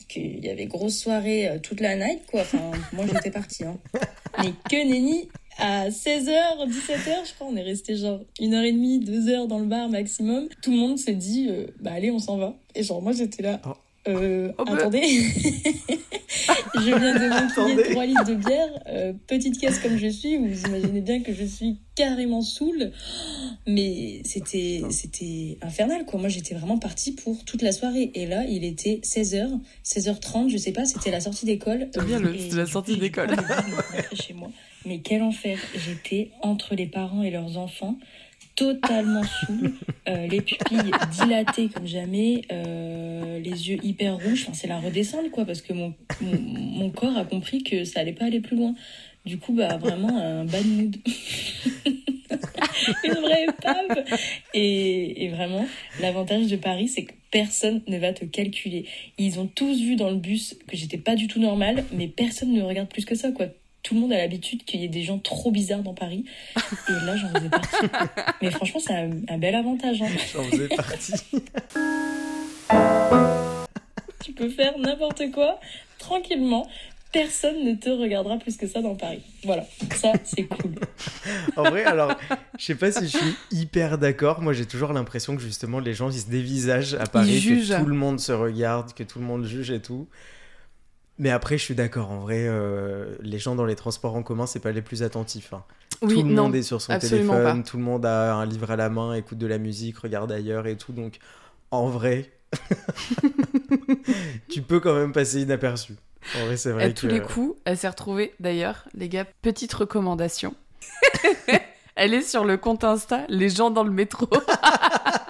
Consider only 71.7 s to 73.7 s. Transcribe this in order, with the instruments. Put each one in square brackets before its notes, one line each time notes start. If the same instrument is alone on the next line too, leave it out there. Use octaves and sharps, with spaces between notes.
[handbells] C#4 D#4 G#6
[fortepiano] B1 A3 A5 [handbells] C5 E5
[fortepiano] E2 B3 D#6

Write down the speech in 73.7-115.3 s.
Tu peux faire n'importe quoi, tranquillement. Personne ne te regardera plus que ça dans Paris. Voilà, ça, c'est cool. En vrai, alors, je sais pas si je suis hyper d'accord. Moi, j'ai toujours l'impression que justement, les gens, ils se dévisagent à Paris, que tout le monde se regarde, que tout le monde juge et tout. Mais après, je suis d'accord. En vrai, euh, les gens dans les transports en commun, c'est pas les plus attentifs. hein. Oui, tout le non. monde est sur son téléphone, pas. tout le monde a un livre à la main, écoute de la musique, regarde ailleurs et tout. Donc, en vrai, tu peux quand même passer inaperçu. En vrai, c'est vrai À que tous les coups, elle s'est retrouvée, d'ailleurs, les gars, petite recommandation. elle est sur le compte Insta, les gens dans le métro.